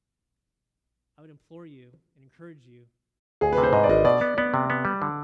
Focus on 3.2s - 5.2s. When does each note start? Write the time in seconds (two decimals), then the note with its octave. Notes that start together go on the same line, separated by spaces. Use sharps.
3.41 D2 G#4
3.52 B4
3.58 C3
3.63 C5
3.73 G#2 D#5
3.83 D5
3.89 G#1 D#5
4.05 B2 D5
4.21 B3
4.37 B3 D5
4.54 C3
4.70 B3
4.85 G3
5.02 D3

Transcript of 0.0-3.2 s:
I would implore you and encourage you